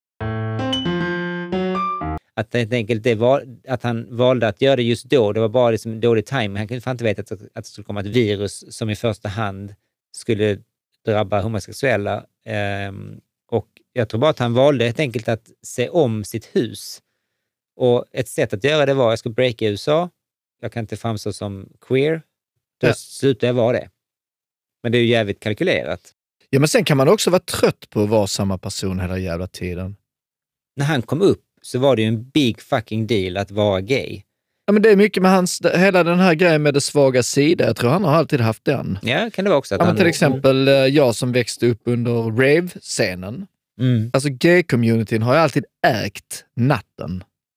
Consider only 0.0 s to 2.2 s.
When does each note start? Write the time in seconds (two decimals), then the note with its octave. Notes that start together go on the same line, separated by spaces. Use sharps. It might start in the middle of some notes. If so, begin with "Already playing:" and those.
0.21 A2
0.59 C4
0.73 F#7
0.85 F3
1.00 F3
1.52 F#3
1.75 D6
2.01 D#2